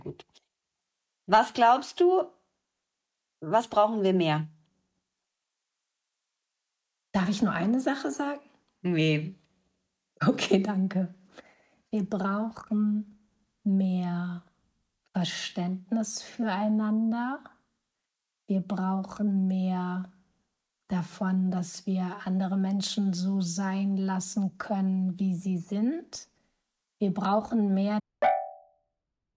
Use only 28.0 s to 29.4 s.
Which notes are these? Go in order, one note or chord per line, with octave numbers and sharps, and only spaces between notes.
D5 E5 F#5 G5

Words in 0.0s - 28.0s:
gut. Was glaubst du, was brauchen wir mehr? Darf ich nur eine Sache sagen? Nee. Okay, danke. Wir brauchen mehr Verständnis füreinander. Wir brauchen mehr davon, dass wir andere Menschen so sein lassen können, wie sie sind. Wir brauchen mehr